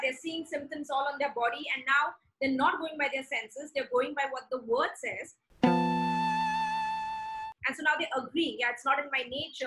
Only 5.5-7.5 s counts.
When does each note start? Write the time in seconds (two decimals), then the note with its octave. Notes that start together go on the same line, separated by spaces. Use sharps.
5.63 F3 B3 A5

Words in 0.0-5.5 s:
They're seeing symptoms all on their body. And now they're not going by their senses, they're going by what the word says.